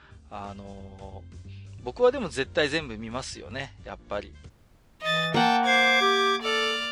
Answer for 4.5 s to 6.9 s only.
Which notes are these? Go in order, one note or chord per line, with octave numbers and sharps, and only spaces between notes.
E3 D#5 A6
A#3 F#5 G5 A5
C5 D6 G#6
G4
A4 D5 F6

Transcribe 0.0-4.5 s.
あのー、僕はでも絶対全部見ますよね。やっぱり。